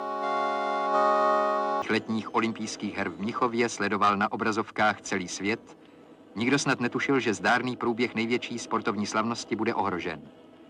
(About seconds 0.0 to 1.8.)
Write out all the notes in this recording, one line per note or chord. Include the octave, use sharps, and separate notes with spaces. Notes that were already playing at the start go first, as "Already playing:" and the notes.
Already playing: G#3 C#4 F#4
F5
D#5